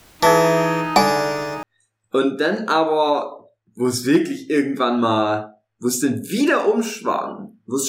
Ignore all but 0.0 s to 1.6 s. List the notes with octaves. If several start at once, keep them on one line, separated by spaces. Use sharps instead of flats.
E3 D#4 G#4 E5 A5
D3 G#5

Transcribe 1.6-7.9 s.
Und dann aber, wo es wirklich irgendwann mal, wo es dann wieder umschwang, wo es